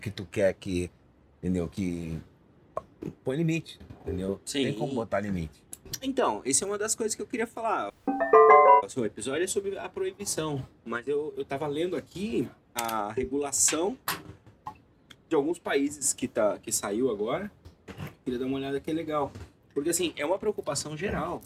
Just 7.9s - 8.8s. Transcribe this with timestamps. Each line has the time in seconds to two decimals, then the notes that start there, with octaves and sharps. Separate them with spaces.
8.08 C#4
8.20 E5
8.33 A4 F5 C6
8.48 G#4 D5 F#5 C6
8.65 C#5 F#5 B5